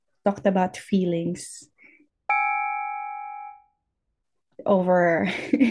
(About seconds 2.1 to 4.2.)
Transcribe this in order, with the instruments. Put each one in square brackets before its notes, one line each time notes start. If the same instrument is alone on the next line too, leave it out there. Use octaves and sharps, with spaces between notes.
[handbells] G5 G#5 E6 C#7 D7